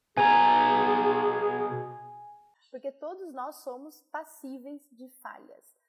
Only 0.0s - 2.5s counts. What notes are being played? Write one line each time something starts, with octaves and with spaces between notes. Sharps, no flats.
B2 G#4 G#5 A#5